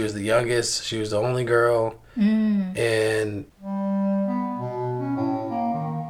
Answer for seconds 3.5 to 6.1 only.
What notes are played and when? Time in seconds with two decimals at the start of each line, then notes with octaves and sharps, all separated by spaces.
3.60 G3
4.26 B3
4.57 B2
5.00 C#4
5.17 A2
5.51 A#3
5.74 D#3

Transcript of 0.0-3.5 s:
was the youngest. She was the only girl, mm. and